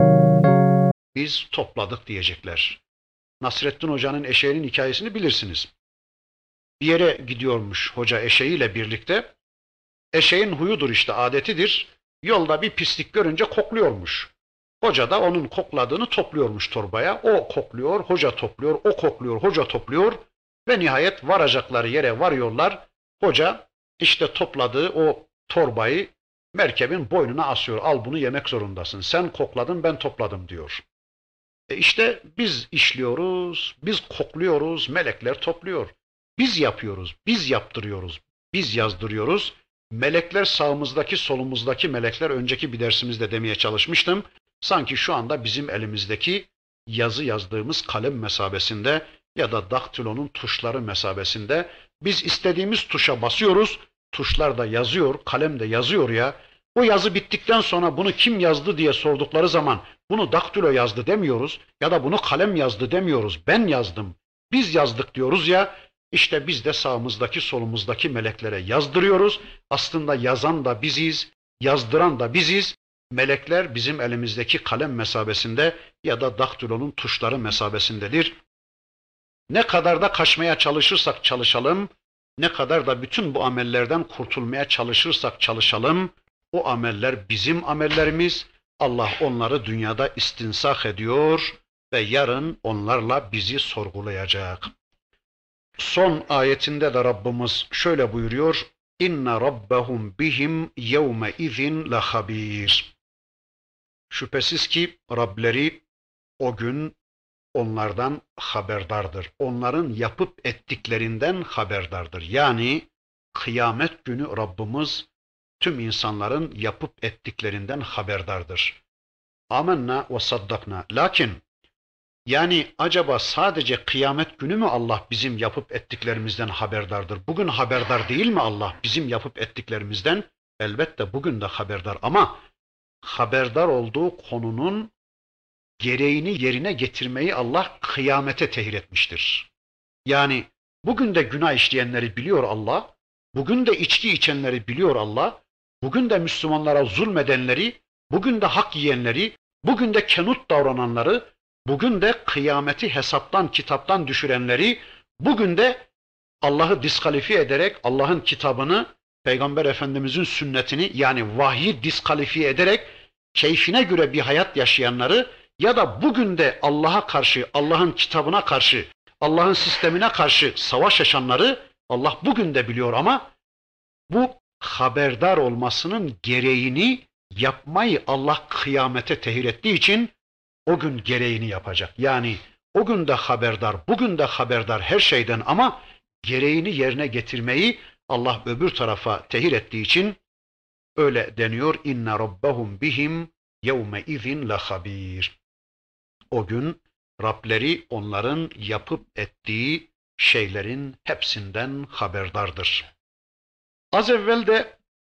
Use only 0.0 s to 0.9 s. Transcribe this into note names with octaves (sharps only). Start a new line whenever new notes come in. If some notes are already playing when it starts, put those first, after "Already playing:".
Already playing: C3 D#3 F#3 C#5 F5
C#3 F#3 C#5 F5